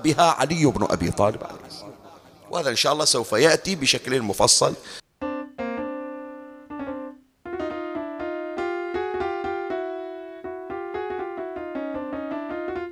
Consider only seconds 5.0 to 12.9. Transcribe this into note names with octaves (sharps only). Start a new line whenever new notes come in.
C4 D4
A#3 C4
C4 D4
D4
C#4
C4 D4
F4
F#4
D#4 F4
D#4 F4
D4 E4
D#4 F4
F4 G4
F#4 G#4
F#4
F4 G4
F4 G4
E4 F#4
E4 F#4
F4 G4
F#4 G#4
F#4
F4 G4
E4 F#4
D#4 F4
C#4 D#4
C4 D4
C#4 D#4
D4 E4
D#4 F4
F#4
F4